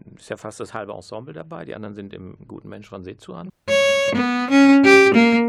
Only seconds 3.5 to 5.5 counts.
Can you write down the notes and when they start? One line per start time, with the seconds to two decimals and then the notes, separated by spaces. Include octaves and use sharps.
3.69 C#5
4.15 B3
4.50 C#4
4.84 G4
5.14 A#3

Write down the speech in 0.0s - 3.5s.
ist ja fast das halbe Ensemble dabei, die anderen sind im guten Mensch von Sezuan.